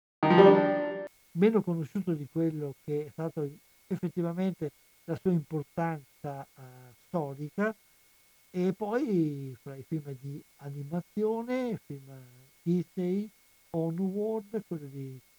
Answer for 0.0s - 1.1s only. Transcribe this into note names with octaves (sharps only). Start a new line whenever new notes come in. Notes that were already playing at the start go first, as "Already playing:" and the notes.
D#3
F3
G3
D4